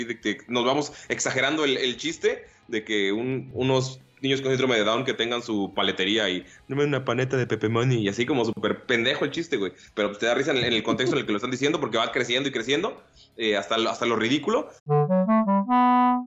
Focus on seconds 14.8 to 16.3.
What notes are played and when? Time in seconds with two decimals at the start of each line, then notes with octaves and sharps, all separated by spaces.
14.89 D3
15.08 F#3
15.27 A3
15.46 G3
15.66 B3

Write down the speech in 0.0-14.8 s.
de que nos vamos exagerando el, chiste de que un- unos niños con síndrome de Down que tengan su paletería y no me una paneta de Pepe Money y así como súper pendejo el chiste, güey. Pero te da risa en, el contexto en el que lo están diciendo porque va creciendo y creciendo eh, hasta, hasta lo ridículo.